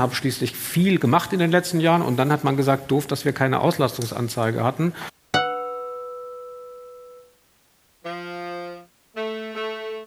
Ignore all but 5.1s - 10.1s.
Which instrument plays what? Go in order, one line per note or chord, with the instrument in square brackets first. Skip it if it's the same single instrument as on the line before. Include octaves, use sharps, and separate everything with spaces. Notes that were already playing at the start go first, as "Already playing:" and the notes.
[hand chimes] B4 E6 [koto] F#5
[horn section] F3
A3
A3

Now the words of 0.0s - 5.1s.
habe schließlich viel gemacht in den letzten Jahren und dann hat man gesagt, doof, dass wir keine Auslastungsanzeige hatten,